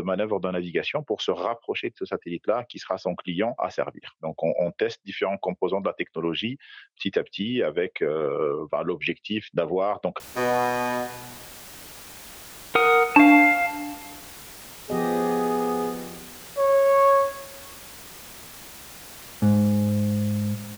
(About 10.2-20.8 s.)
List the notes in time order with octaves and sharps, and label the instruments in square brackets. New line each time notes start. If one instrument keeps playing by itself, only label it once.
[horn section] B2
[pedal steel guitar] A#4 F#5 D#6
[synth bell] D4 [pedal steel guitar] F5 A5
[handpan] F3 G4 D#5 [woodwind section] B3 [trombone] G#4
[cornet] C#5
[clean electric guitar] G#2